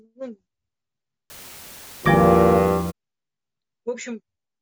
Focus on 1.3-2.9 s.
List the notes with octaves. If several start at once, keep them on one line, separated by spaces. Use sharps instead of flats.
G#1 E2 G2 A#2 F3 D6 A#6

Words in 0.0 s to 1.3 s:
ну,